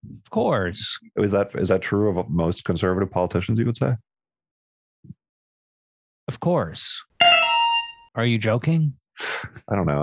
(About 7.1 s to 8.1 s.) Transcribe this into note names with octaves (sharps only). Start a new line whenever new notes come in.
F5
E5
A#5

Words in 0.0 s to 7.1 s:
Of course. Is that is that true of most conservative politicians? You would say. Of course.